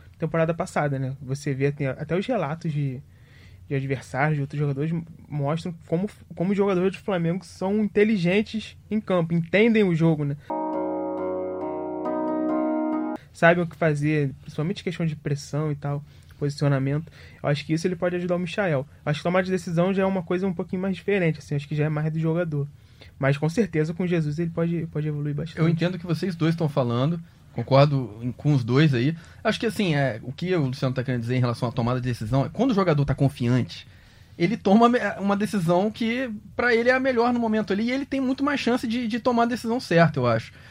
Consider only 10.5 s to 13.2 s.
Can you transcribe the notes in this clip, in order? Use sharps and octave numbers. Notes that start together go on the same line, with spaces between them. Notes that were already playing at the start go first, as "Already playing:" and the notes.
Already playing: C#3 F#3 A#3 D#4 A#4
F#2
F#2
D#3
B3 D#4
D#4
D#3 F4
G#3 D#4